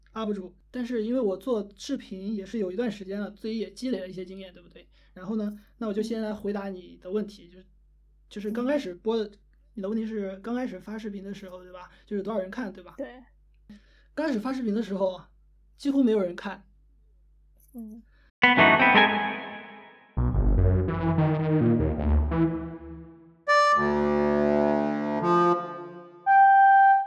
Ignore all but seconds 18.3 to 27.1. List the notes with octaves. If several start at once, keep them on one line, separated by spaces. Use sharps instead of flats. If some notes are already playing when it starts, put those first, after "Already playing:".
B3
F#2 E3 A3 B3 D#4 F#4
B3 C4
G#3 A4 A#4 G#5
B1
G1
F#2
E3
D#3
D#3
A#2
D#2
D2
E3
D5
D2
F3
G5